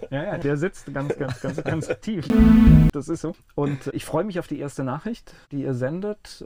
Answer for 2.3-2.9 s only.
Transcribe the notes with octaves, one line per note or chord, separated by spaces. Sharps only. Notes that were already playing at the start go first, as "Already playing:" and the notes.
Already playing: A3 B3
E3
D#3